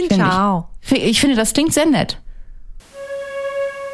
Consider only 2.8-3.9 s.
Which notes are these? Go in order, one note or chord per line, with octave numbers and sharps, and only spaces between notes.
C#5